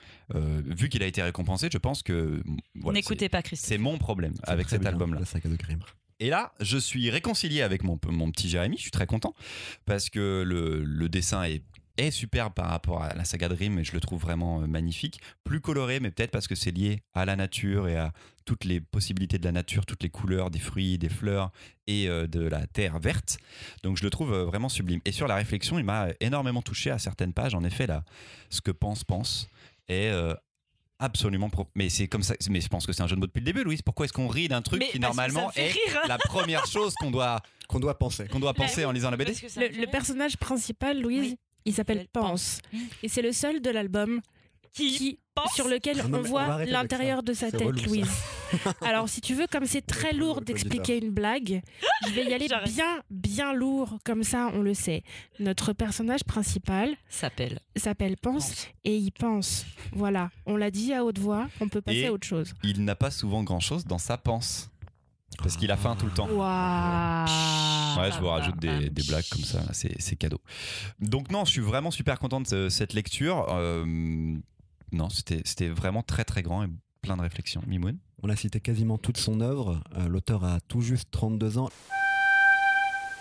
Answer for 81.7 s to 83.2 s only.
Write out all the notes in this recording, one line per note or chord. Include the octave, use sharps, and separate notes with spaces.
G5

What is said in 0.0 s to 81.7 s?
Euh, vu qu'il a été récompensé je pense que voilà, N'écoutez pas Christophe. c'est mon problème avec cet bien, album là La saga de Grimm. Et là, je suis réconcilié avec mon, mon petit Jérémy, je suis très content, parce que le, le dessin est est superbe par rapport à la saga Dream et je le trouve vraiment euh, magnifique. Plus coloré, mais peut-être parce que c'est lié à la nature et à toutes les possibilités de la nature, toutes les couleurs des fruits, des fleurs et euh, de la terre verte. Donc je le trouve euh, vraiment sublime. Et sur la réflexion, il m'a énormément touché à certaines pages. En effet, là, ce que pense pense est absolument pro- mais c'est comme ça mais je pense que c'est un jeu de mots depuis le début Louise pourquoi est-ce qu'on rit d'un truc Mais qui normalement est rire. la première chose qu'on doit Qu'on doit penser. qu'on doit penser en lisant la BD Parce que ça Le, le personnage principal, Louise, Oui. Il s'appelle Pense. Et c'est le seul de l'album qui, qui, pense sur lequel Ah non, on voit l'intérieur de sa tête, relou. Louise. Alors, si tu veux, comme c'est très lourd d'expliquer une blague, je vais y aller bien, bien lourd, comme ça, on le sait. Notre personnage principal s'appelle. s'appelle Pense et il pense. Voilà, on l'a dit à haute voix, on peut passer Et- à autre chose. il n'a pas souvent grand chose dans sa panse parce qu'il a faim tout le temps Waouh Ouais, je vous rajoute des, des blagues comme ça, c'est cadeau. Donc non, je suis vraiment super content de ce- cette lecture. Euh, non, c'était c'était vraiment très très grand et plein de réflexions. Mimoun On a cité quasiment toute son œuvre. Euh, L'auteur a tout juste 32 ans.